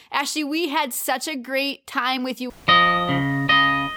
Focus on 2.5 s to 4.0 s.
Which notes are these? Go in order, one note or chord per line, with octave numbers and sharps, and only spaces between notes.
F3 D#5
C#3
C#3 D#5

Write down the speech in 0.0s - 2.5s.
Ashley, we had such a great time with you.